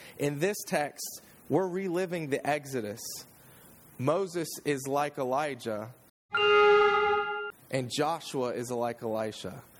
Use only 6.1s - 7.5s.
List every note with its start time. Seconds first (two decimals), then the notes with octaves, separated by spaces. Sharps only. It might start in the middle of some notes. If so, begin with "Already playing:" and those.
6.35 G#4 F6 F7